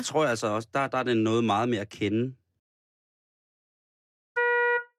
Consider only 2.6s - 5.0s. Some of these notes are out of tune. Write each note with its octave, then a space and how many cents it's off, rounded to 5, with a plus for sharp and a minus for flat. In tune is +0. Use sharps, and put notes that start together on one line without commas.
B4 -45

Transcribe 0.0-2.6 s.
der tror jeg altså også, der, der er det noget meget med at kende